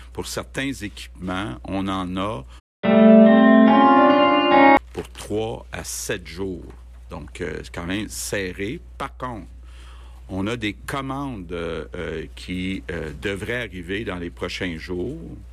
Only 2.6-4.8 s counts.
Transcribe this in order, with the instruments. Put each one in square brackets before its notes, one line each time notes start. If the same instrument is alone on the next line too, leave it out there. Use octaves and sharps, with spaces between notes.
[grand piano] G3 [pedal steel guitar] A3
[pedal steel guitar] C4
[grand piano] C#4 [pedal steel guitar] F4
[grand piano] D4
[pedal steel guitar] F4
[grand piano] D4
[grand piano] C#4 [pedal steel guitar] D#4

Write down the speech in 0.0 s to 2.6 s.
Pour certains équipements, on en a